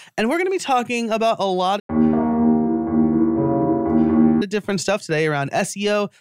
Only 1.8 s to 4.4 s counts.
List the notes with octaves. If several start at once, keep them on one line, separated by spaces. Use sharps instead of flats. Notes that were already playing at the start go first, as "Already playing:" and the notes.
D#2
A#3
D#2
E3
D#2
E3
C#3
E3
D#2
D#2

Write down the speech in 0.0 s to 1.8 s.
And we're going to be talking about a lot